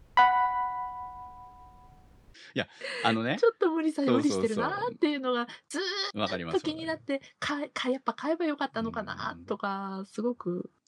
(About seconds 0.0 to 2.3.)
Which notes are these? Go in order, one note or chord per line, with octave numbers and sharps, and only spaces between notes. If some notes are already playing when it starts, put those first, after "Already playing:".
F#5 B5